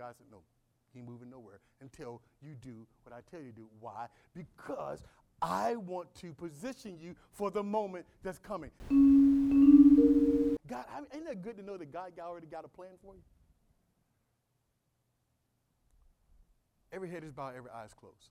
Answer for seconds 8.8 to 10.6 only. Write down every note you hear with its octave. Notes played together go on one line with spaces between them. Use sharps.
C#4
C#4
D4
A#4